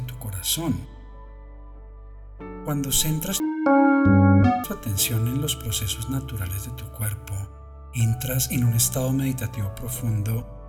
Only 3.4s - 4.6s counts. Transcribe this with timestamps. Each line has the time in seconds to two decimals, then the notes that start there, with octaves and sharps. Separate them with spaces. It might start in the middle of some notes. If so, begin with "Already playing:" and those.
Already playing: D#4
3.66 C#4
4.05 G2
4.44 B3